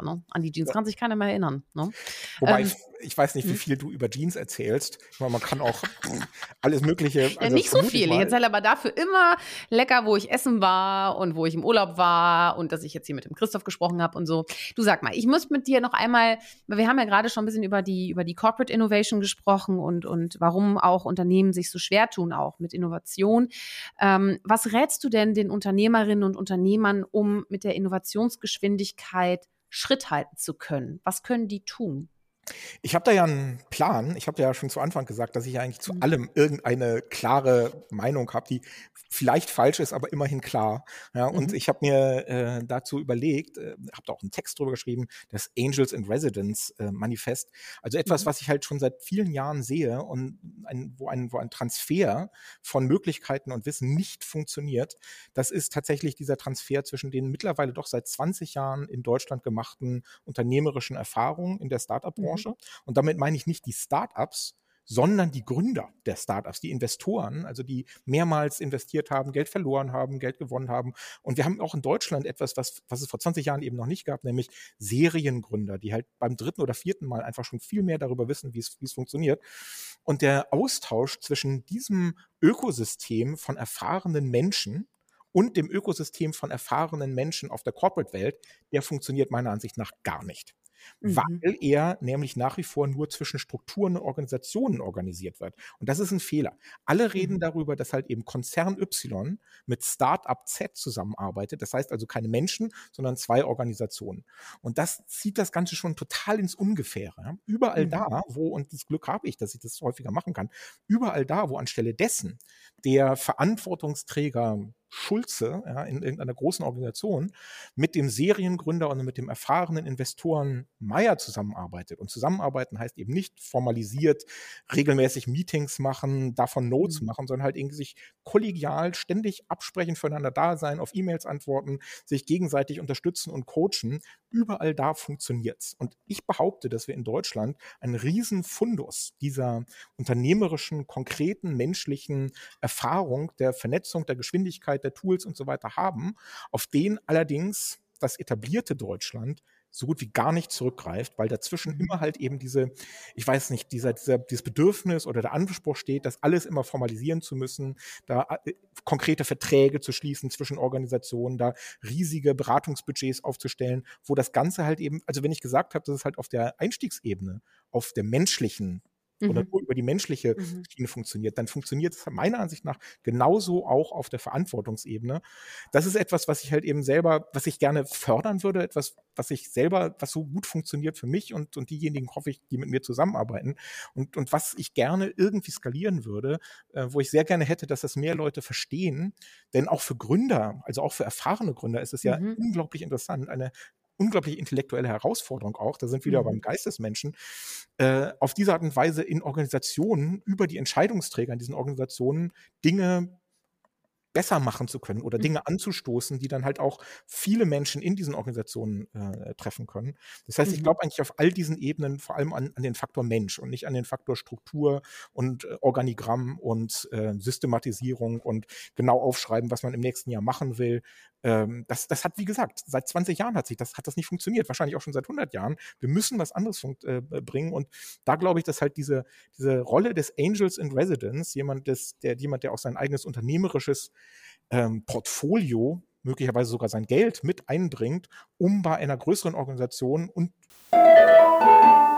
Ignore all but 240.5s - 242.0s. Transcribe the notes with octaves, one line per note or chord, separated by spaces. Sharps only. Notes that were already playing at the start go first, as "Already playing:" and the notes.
E4 F5
E5
G#4 B4 D5
E5
E4 B5
G#4 B4 A5
D4 A5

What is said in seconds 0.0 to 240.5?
Ne? An die Jeans ja. kann sich keiner mehr erinnern. Ne? Wobei, ähm, ich, ich, weiß nicht, wie hm? viel du über Jeans erzählst. Ich meine, man kann auch alles Mögliche. Also ja, nicht so viel. Ich erzähle aber dafür immer lecker, wo ich essen war und wo ich im Urlaub war und dass ich jetzt hier mit dem Christoph gesprochen habe und so. Du sag mal, ich muss mit dir noch einmal, wir haben ja gerade schon ein bisschen über die, über die Corporate Innovation gesprochen und, und warum auch Unternehmen sich so schwer tun, auch mit Innovation. Ähm, was rätst du denn den Unternehmerinnen und Unternehmern, um mit der Innovationsgeschwindigkeit Schritt halten zu können? Was können die tun? Ich habe da ja einen Plan. Ich habe ja schon zu Anfang gesagt, dass ich ja eigentlich zu mhm. allem irgendeine klare Meinung habe, die vielleicht falsch ist, aber immerhin klar. Ja, und mhm. ich habe mir äh, dazu überlegt, äh, habe da auch einen Text drüber geschrieben, das Angels in Residence äh, Manifest. Also etwas, mhm. was ich halt schon seit vielen Jahren sehe und ein, wo, ein, wo ein Transfer von Möglichkeiten und Wissen nicht funktioniert. Das ist tatsächlich dieser Transfer zwischen den mittlerweile doch seit 20 Jahren in Deutschland gemachten unternehmerischen Erfahrungen in der Startup-Branche Branche. Und damit meine ich nicht die Startups, sondern die Gründer der Startups, die Investoren, also die mehrmals investiert haben, Geld verloren haben, Geld gewonnen haben. Und wir haben auch in Deutschland etwas, was, was es vor 20 Jahren eben noch nicht gab, nämlich Seriengründer, die halt beim dritten oder vierten Mal einfach schon viel mehr darüber wissen, wie es, wie es funktioniert. Und der Austausch zwischen diesem Ökosystem von erfahrenen Menschen und dem Ökosystem von erfahrenen Menschen auf der Corporate-Welt, der funktioniert meiner Ansicht nach gar nicht mhm. weil er nämlich nach wie vor nur zwischen Strukturen und Organisationen organisiert wird. Und das ist ein Fehler. Alle reden mhm. darüber, dass halt eben Konzern Y mit Startup Z zusammenarbeitet. Das heißt also keine Menschen, sondern zwei Organisationen. Und das zieht das Ganze schon total ins Ungefähre. Überall mhm. da, wo, und das Glück habe ich, dass ich das häufiger machen kann, überall da, wo anstelle dessen der Verantwortungsträger Schulze ja, in irgendeiner großen Organisation mit dem Seriengründer und mit dem erfahrenen Investoren Meyer zusammenarbeitet. Und zusammenarbeiten heißt eben nicht formalisiert regelmäßig Meetings machen, davon Notes mhm. machen, sondern halt irgendwie sich kollegial ständig absprechen, füreinander da sein, auf E-Mails antworten, sich gegenseitig unterstützen und coachen. Überall da funktioniert's. Und ich behaupte, dass wir in Deutschland einen riesen Fundus dieser unternehmerischen, konkreten, menschlichen Erfahrung der Vernetzung, der Geschwindigkeit, der Tools und so weiter haben, auf den allerdings das etablierte Deutschland so gut wie gar nicht zurückgreift, weil dazwischen immer halt eben diese, ich weiß nicht, dieser, dieser, dieses Bedürfnis oder der Anspruch steht, das alles immer formalisieren zu müssen, da äh, konkrete Verträge zu schließen zwischen Organisationen, da riesige Beratungsbudgets aufzustellen, wo das Ganze halt eben, also wenn ich gesagt habe, dass es halt auf der Einstiegsebene, auf der menschlichen oder mhm. nur über die menschliche mhm. Schiene funktioniert, dann funktioniert es meiner Ansicht nach genauso auch auf der Verantwortungsebene. Das ist etwas, was ich halt eben selber, was ich gerne fördern würde, etwas, was ich selber, was so gut funktioniert für mich und, und diejenigen hoffe ich, die mit mir zusammenarbeiten und, und was ich gerne irgendwie skalieren würde, äh, wo ich sehr gerne hätte, dass das mehr Leute verstehen. Denn auch für Gründer, also auch für erfahrene Gründer ist es ja mhm. unglaublich interessant, eine unglaublich intellektuelle Herausforderung auch, da sind wir wieder mhm. beim Geistesmenschen, äh, auf diese Art und Weise in Organisationen, über die Entscheidungsträger in diesen Organisationen Dinge besser machen zu können oder mhm. Dinge anzustoßen, die dann halt auch viele Menschen in diesen Organisationen äh, treffen können. Das heißt, mhm. ich glaube eigentlich auf all diesen Ebenen vor allem an, an den Faktor Mensch und nicht an den Faktor Struktur und äh, Organigramm und äh, Systematisierung und genau aufschreiben, was man im nächsten Jahr machen will. Ähm, das, das hat, wie gesagt, seit 20 Jahren hat sich das, hat das nicht funktioniert, wahrscheinlich auch schon seit 100 Jahren. Wir müssen was anderes äh, bringen und da glaube ich, dass halt diese, diese Rolle des Angels in Residence, jemand, des, der, jemand, der auch sein eigenes unternehmerisches ähm, Portfolio, möglicherweise sogar sein Geld mit einbringt, um bei einer größeren Organisation und